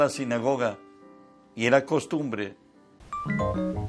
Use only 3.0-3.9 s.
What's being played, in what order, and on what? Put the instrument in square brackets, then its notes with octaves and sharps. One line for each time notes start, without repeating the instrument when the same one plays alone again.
[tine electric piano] D6
D3 F#3 G#3 B6
C2 G2 C5 D#5 C6
F#3 D#4 C#5
A#1 F2 G#2